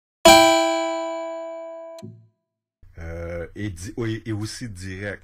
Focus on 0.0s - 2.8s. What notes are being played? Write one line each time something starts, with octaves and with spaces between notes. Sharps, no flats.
E4 G5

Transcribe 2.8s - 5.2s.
et, aussi direct.